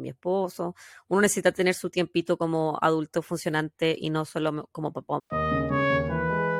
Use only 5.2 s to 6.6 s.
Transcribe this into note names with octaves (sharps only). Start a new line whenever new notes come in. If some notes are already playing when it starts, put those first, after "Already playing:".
D#2 D#5
C#3
C#3 C#5
D#2
E3 B4
G#3